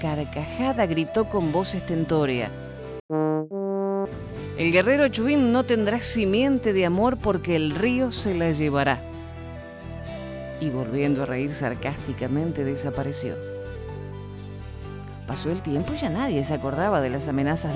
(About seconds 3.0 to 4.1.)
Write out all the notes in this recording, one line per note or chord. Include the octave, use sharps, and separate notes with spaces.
D#3
G3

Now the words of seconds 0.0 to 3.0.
carcajada, gritó con voz estentórea.